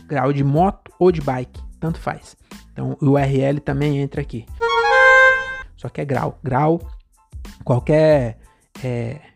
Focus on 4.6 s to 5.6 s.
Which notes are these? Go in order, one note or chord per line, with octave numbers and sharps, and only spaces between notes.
A#4
C#6
A#4
G#5
C5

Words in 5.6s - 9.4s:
Só que é grau. Grau, qualquer. É,